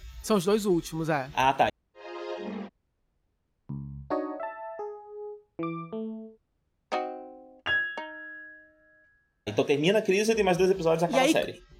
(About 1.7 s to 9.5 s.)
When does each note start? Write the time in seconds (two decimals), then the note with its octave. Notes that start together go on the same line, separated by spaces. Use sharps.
1.93 F4 G#4 C5 D#5 G#5 A#5
2.36 G2 G3 A3 A#3
3.69 C#2
4.10 D4 D#4 F#4 C#5 D#5
4.40 E5 A5
4.79 G#4
5.59 E3 D6
5.93 A3
6.92 C4 D#4 F#4
7.66 G#6 F7
7.97 D#4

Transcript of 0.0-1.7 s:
São os dois últimos, é. Ah, tá.